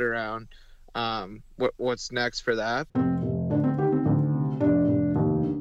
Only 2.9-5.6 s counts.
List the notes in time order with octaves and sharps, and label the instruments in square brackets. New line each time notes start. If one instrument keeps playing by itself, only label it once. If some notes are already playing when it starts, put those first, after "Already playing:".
[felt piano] F1 C4
F1
D2 D4
C4
D#3 G4
C4
D2
C3
F1 D4
F1
D#2
D3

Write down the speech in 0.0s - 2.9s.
around um, what what's next for that.